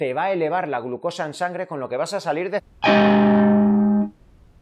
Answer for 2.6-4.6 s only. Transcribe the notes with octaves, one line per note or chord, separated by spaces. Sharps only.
G#3 D#4 G4 D#5 G5 G#5